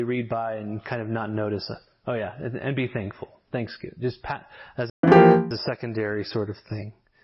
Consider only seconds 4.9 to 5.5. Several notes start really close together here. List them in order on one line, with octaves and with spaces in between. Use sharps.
E3 F3 G4 A#3